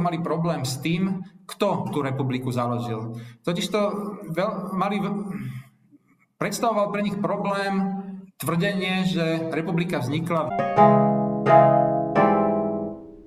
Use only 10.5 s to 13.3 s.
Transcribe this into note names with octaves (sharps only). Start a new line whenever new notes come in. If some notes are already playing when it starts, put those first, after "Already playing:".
Already playing: G3 F5
C#5 D#5
C#3 E3 G#3
C#3 E3 G#3 D#5 F5
G#2 E3 G3 C4 D5 E5